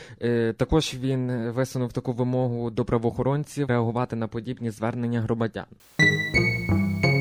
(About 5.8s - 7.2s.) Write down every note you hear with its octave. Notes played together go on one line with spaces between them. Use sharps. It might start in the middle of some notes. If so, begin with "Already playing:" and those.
G#2 D#3 B6
C2 A#2 F3 C#7
G2 E3
C#3 F3 C#7